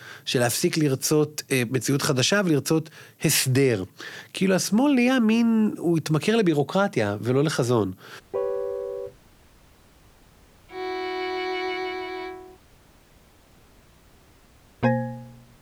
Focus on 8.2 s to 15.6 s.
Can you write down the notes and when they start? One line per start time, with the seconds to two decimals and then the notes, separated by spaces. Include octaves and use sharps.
8.34 G4 B4 C#5
10.72 E4 F#4
14.83 B2 A#3 C5 G#5 G#6 A#6